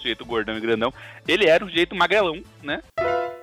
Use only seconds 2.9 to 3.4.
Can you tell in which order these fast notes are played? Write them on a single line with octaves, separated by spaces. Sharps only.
E5 F4 B4 F5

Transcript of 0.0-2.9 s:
sujeito gordão e grandão. Ele era um jeito magrelão, né?